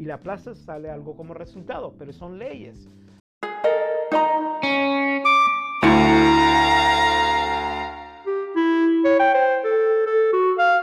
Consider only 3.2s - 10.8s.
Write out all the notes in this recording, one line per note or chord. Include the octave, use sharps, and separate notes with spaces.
G#4
A4 A#4 D#5
D#4 D#5 A#5
C#4
D6
D2 A3 E4 F5 A#5 C6 C#7
G4
E4
C#5
G5
C5
A4
A4
F#4
F5